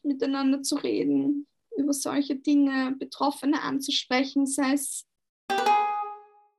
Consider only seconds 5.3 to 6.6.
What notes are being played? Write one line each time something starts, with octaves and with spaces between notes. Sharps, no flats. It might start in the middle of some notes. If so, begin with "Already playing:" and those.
G4
B4
G#4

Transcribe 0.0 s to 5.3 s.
miteinander zu reden, über solche Dinge, Betroffene anzusprechen, sei es